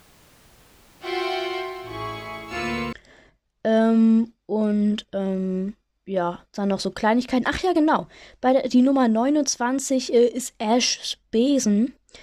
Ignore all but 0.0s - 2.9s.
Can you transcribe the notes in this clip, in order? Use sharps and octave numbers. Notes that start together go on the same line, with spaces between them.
F4 F#4 E5 F#5 G5 C6
A1 E4 G#4 C#6
D2 A#3 F4 B4 E6 C#7